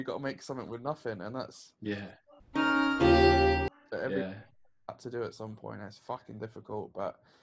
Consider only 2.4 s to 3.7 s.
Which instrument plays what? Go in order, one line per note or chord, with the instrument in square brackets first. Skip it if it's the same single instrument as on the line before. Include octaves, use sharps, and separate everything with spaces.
[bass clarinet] C#4 [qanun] D#4 [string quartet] A#4 F6
[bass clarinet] D#2 [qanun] C#3 F3 A#3 [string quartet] G4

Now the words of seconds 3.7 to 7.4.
every yeah, had to do at some point. It's fucking difficult, but